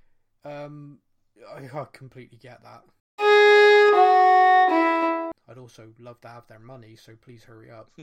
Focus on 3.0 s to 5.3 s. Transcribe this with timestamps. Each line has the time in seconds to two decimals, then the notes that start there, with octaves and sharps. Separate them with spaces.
3.21 G#4
3.95 F#4
4.70 E4